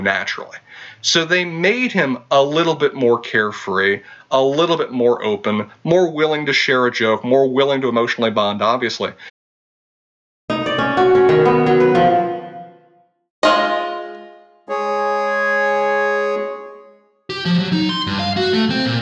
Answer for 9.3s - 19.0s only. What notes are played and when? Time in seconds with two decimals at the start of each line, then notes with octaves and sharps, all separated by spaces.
10.50 D#4
10.66 D5
10.78 C#4
10.97 F#4
11.15 C#4
11.29 D#3
11.45 B3
11.66 F#3
11.80 B4
11.95 F3
13.43 G#3 F4 D#5
14.69 G#3 G#4 C#5
17.30 G4
17.45 F3
17.59 F#3
17.73 D#4
17.89 C6
18.07 G2
18.19 F5
18.37 F#4
18.53 A3
18.70 C4
18.85 A#2